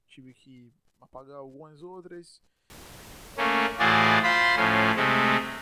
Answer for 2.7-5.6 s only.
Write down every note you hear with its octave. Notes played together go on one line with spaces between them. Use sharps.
A3 A#3 C#4
A2 E3 F4 F#4 G#4 D5
F4 C5 B5 C6
A2 F3 C#4
C3 G#3 A3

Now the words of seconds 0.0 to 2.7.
Tive que apagar algumas outras.